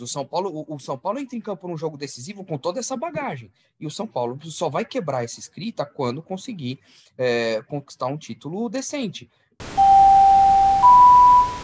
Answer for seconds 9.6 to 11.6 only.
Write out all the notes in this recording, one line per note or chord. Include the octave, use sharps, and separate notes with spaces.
G5
B5